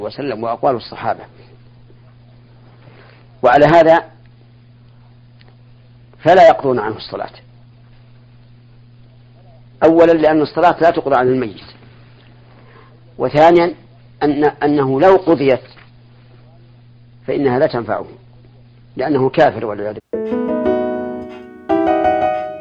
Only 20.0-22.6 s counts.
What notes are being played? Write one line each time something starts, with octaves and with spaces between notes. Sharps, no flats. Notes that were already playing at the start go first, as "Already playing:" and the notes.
A3
B3
B3 D#4
D#4 F#4
E4 G4
D#5 F#5
D#5 F#5
D#5 F#5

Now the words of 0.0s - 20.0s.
وسلم وأقوال الصحابة. وعلى هذا فلا يقضون عنه الصلاة. أولا لأن الصلاة لا تقضى عن الميت. وثانيا أن أنه لو قضيت فإنها لا تنفعه لأنه كافر والعياذ